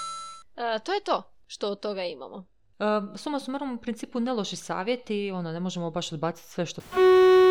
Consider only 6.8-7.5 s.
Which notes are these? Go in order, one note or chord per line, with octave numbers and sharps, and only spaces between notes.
F#4